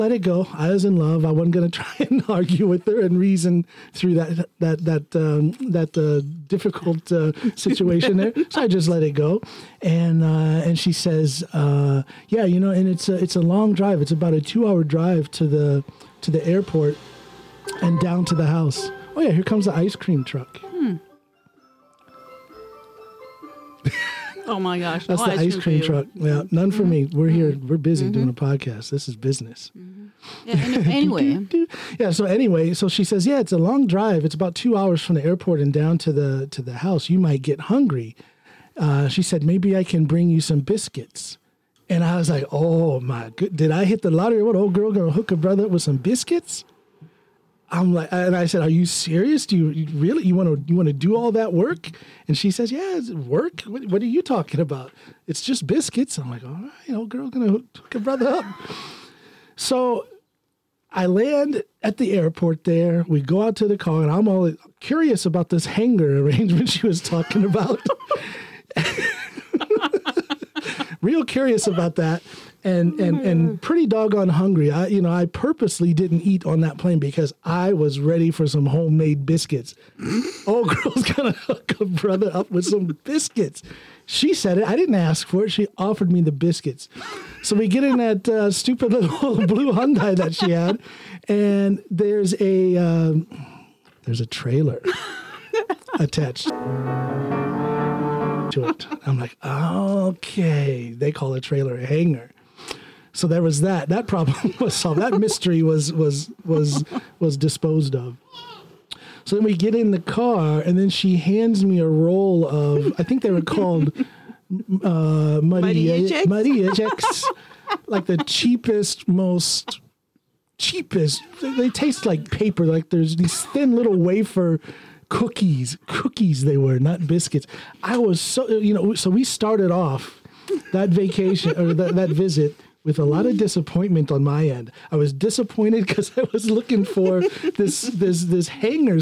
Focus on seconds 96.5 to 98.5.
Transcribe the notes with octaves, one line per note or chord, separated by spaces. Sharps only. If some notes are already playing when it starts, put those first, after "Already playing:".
Already playing: G#3 B3 D#4 F#4 A4
C3 G#3
B3 D#4 F#4 A4
A#2 C#3
F#3 A#3 D4
A#2 D3
F#3 A#3 D4
D3 D#3
G3 A#3 C#4